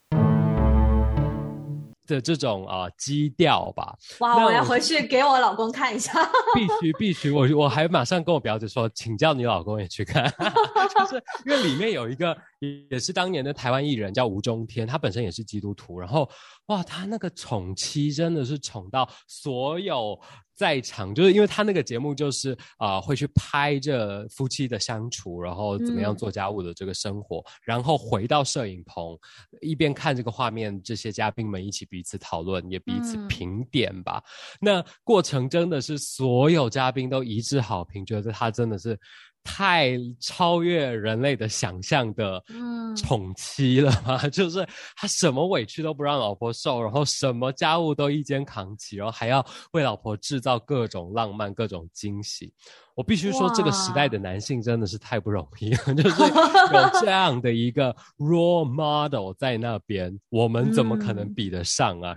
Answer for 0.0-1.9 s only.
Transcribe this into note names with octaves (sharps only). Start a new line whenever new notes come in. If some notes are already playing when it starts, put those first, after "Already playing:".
A2 D#3
C2
D3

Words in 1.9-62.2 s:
的这种啊基调吧，哇！我要回去给我老公看一下。必须必须，我我还马上跟我表姐说，请叫你老公也去看，就是因为里面有一个也是当年的台湾艺人叫吴中天，他本身也是基督徒，然后哇，他那个宠妻真的是宠到所有。在场就是因为他那个节目就是啊会去拍这夫妻的相处，然后怎么样做家务的这个生活，然后回到摄影棚，一边看这个画面，这些嘉宾们一起彼此讨论，也彼此评点吧。那过程真的是所有嘉宾都一致好评，觉得他真的是。太超越人类的想象的宠妻了嘛？就是他什么委屈都不让老婆受，然后什么家务都一肩扛起，然后还要为老婆制造各种浪漫、各种惊喜。我必须说，这个时代的男性真的是太不容易了， 就是有这样的一个 role model 在那边，我们怎么可能比得上啊？